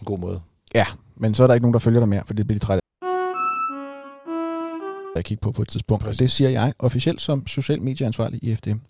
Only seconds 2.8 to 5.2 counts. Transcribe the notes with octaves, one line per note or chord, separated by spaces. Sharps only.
F#4
E6
C#4
E4
G4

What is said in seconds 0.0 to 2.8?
en god måde. Ja, men så er der ikke nogen, der følger dig mere, for det bliver de trætte